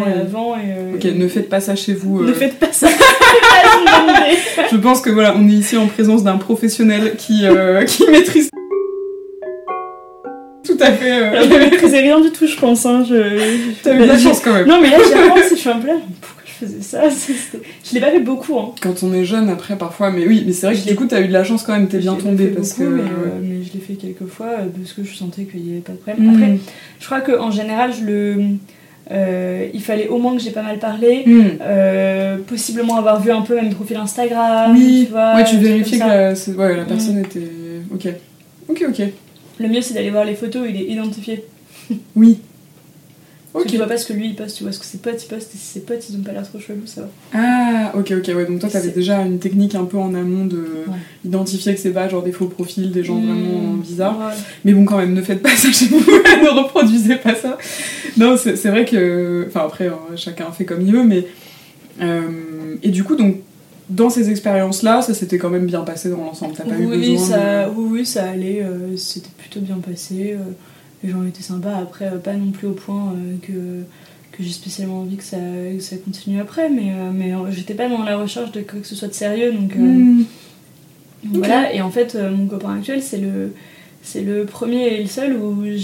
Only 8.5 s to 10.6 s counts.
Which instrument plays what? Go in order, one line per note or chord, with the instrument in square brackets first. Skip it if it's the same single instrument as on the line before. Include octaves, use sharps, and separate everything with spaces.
[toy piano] D4 F#4
G4 G#4
F#4 D#5
A4 C5 F#5 C#6
C#4 B4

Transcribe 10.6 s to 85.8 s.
tout à fait. euh, Alors, je maîtrisais rien du tout, je pense. Hein. Je... T'as eu de la chance quand même. Non, mais là, j'y repense et je suis un peu là. Faisais ça. Je l'ai pas fait beaucoup, hein. Quand on est jeune, après, parfois, mais oui, mais c'est vrai que du coup, t'as eu de la chance quand même, t'es bien Je l'ai tombé fait parce beaucoup, que. Mais, euh, mais je l'ai fait quelques fois euh, parce que je sentais qu'il n'y avait pas de problème. Mm. Après, je crois qu'en général, je le. euh, il fallait au moins que j'ai pas mal parlé. Hmm. Euh, possiblement avoir vu un peu même profil Instagram. Oui, tu vois, ouais, tu vérifiais que la, ouais, la Mm. personne était. Ok. Ok, ok. Le mieux, c'est d'aller voir les photos, il est identifié. Oui. Parce que Ok. Tu vois pas ce que lui il poste, tu vois ce que ses potes ils postent, et si ses potes ils ont pas l'air trop chelous, ça va. Ah, ok, ok, ouais, donc toi t'avais déjà une technique un peu en amont de Ouais. identifier que c'est pas genre des faux profils, des gens vraiment Mm. bizarres. Ouais. Mais bon, quand même, ne faites pas ça chez vous, ne reproduisez pas ça. Non, c'est vrai que. Enfin, après, euh, chacun fait comme il veut, mais. euh, et du coup, donc, dans ces expériences-là, ça s'était quand même bien passé dans l'ensemble. T'as pas eu Oui, besoin ça, de. oui, oui, ça allait, euh, c'était plutôt bien passé. euh, les gens étaient sympas. Après, euh, pas non plus au point euh, que, que j'ai spécialement envie que ça, que ça continue après, mais, euh, mais j'étais pas dans la recherche de quoi que ce soit de sérieux. Donc, Hmm. voilà, et en fait, mon copain actuel, c'est le, c'est le premier et le seul où